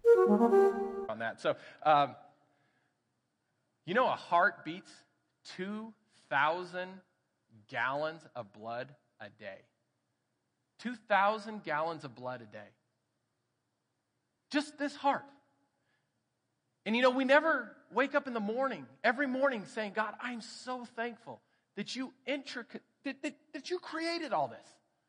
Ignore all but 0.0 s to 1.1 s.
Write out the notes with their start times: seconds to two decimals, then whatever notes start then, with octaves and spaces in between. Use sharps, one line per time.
0.05 A#4
0.16 F#4
0.28 G#3
0.39 A#3
0.50 G4